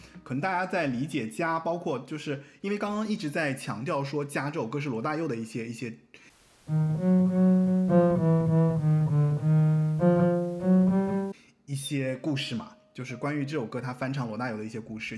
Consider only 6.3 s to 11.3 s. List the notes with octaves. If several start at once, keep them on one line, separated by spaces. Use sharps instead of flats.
D#3
F#3
F#3
F3
E3
E3
D#3
D3
D#3
F3
F#3
G3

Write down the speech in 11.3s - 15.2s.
一些故事嘛，就是关于这首歌他翻唱罗大佑的一些故事。